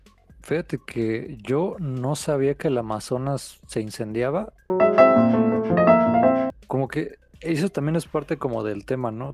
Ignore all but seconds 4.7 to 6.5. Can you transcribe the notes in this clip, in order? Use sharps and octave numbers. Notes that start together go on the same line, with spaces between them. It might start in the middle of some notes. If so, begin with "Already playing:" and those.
Already playing: F#3
G#3 E5
C4 E5
A#2
A3
A3
F3
D#5
A#3 E5
A#2
F5
C4 E5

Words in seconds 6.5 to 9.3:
como que eso también es parte como del tema, ¿no?